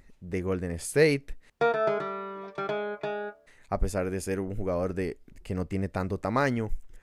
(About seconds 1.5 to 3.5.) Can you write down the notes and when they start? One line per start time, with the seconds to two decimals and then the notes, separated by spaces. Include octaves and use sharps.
1.61 A#3
1.74 A3
1.87 G#3
2.00 G3
2.58 G3
2.69 G#3
3.03 G#3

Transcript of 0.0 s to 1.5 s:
de Golden State,